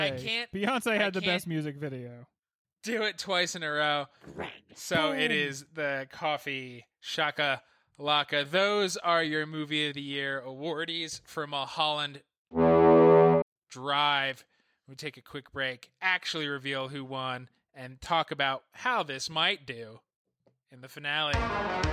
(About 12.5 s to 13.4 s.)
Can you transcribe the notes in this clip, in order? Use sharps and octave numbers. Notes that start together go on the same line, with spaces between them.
E2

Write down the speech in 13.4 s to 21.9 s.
Drive. We take a quick break, actually reveal who won, and talk about how this might do in the finale.